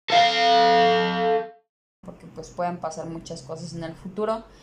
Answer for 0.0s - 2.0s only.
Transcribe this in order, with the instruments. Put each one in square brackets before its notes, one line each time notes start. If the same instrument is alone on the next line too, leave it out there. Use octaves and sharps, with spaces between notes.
[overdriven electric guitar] A4 F5